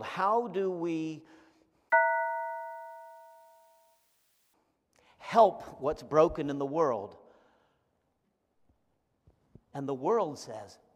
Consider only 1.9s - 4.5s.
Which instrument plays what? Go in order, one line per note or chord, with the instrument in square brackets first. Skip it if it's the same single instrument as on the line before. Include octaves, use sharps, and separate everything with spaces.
[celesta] E5 A#5 F#6 B6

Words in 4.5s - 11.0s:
help what's broken in the world? And the world says,